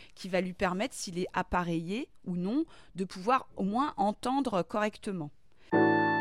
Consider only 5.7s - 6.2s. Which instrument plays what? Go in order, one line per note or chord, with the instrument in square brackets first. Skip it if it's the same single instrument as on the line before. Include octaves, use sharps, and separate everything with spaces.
[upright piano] A2 E3 A3 D4 F#4 [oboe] A5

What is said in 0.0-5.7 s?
qui va lui permettre, s'il est appareillé ou non, de pouvoir au moins entendre correctement.